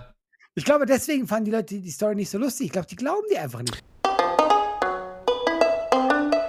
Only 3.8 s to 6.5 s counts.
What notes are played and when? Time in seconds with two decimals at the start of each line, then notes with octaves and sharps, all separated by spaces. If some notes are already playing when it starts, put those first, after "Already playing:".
4.05 G4
4.19 F3
4.39 D#4
4.50 G#4
4.82 F#3
5.28 B4
5.47 E4
5.61 E5
5.92 C4
6.10 D4
6.32 E5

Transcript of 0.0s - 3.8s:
ich glaube, deswegen fanden die Leute die Story nicht so lustig. Ich glaube, die glauben die einfach nicht.